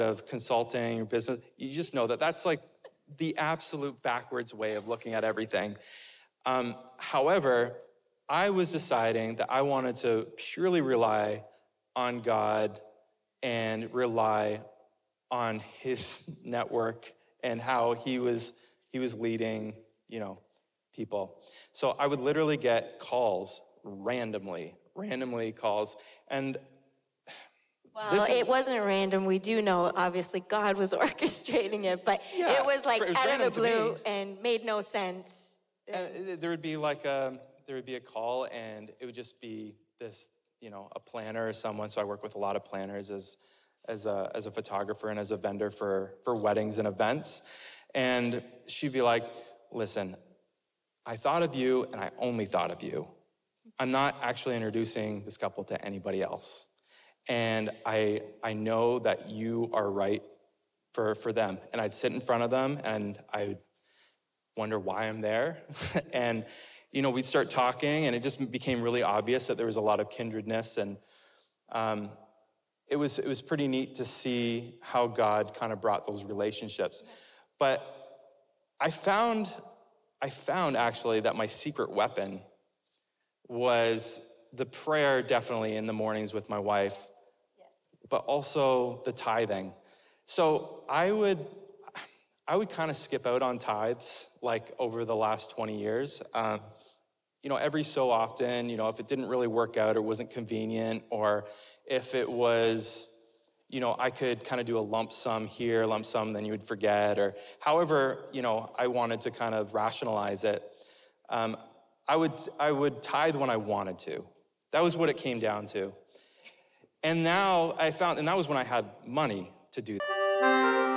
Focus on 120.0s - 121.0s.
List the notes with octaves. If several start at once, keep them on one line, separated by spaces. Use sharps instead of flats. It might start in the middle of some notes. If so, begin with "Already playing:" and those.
Already playing: D5
G4
C4 C5
A#4
C4